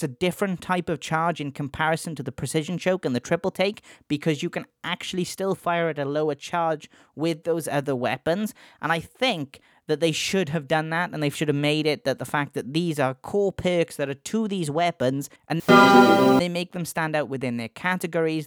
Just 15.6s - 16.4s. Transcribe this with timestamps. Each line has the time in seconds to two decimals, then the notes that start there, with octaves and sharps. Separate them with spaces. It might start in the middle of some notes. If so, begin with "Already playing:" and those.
15.69 B2 G3
15.81 C3
15.93 B2
16.06 A2
16.18 C3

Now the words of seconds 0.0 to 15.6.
a different type of charge in comparison to the precision choke and the triple take because you can actually still fire at a lower charge with those other weapons. And I think think that they should have done that and they should have made it that the fact that these are core perks that are to these weapons and